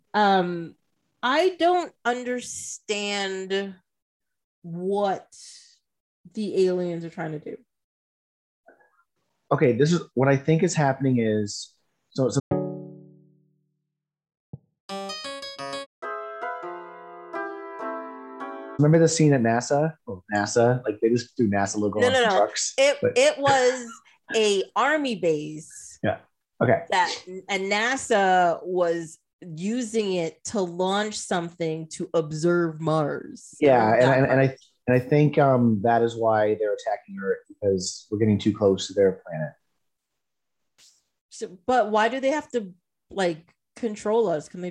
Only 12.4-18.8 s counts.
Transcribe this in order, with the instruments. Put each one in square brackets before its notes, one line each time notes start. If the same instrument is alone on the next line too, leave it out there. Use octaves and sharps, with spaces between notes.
[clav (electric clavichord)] D3 F#3 G#4
[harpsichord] G3
D#5
C#4
C#5
C#3
C#4
[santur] G#4 C5 E5
B4 F5
F3
E4 G4
A3 C4 E4
C#4 G5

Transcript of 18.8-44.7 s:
remember the scene at NASA? Oh, NASA, like they just do NASA logo No, on no, no. trucks. It But- it was a army base Yeah. Okay. that and NASA was using it to launch something to observe Mars. Yeah, and, and, and. I and I think um, that is why they're attacking Earth because we're getting too close to their planet. So, but why do they have to like control us? Can they